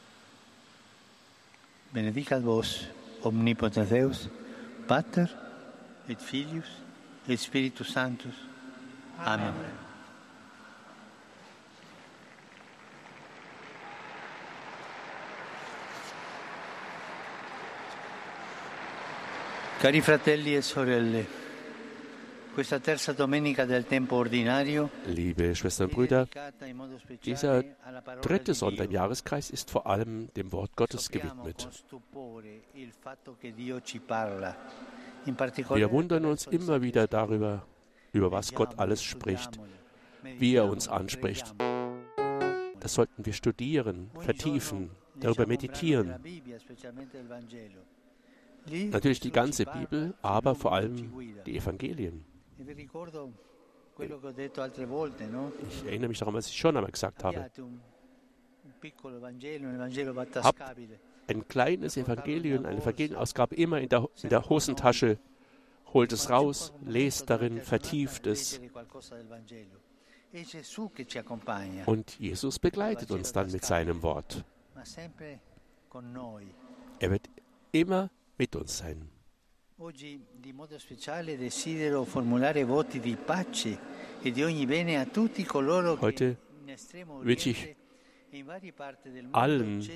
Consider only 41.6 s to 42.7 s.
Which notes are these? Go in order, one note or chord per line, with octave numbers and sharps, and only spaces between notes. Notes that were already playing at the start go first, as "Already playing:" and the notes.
Already playing: B2 A4
C#3 G#4
F#4